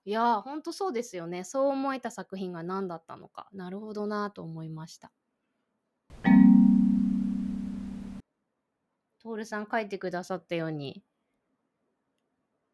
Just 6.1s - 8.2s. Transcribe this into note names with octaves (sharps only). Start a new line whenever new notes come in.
F3 G3 A#3 C4